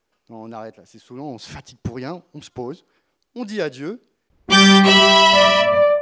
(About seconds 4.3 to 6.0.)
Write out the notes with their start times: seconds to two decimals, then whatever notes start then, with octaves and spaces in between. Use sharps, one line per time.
4.51 G3 G4 D6 G6 A6
4.86 E5 B5
5.34 D5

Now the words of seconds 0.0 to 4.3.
on arrête là, c'est souvent, on se fatigue pour rien, on se pose, on dit adieu,